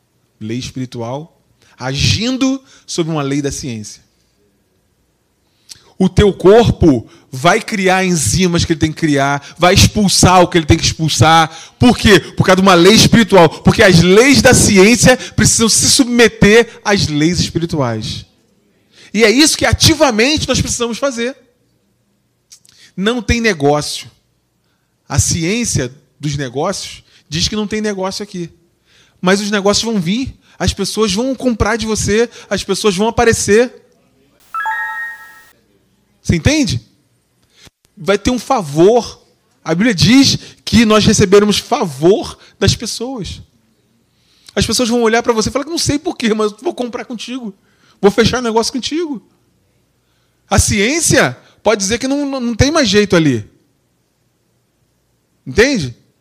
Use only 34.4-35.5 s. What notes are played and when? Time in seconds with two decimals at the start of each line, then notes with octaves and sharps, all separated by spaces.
34.54 E6
34.60 G#6
34.66 A5
34.71 A#6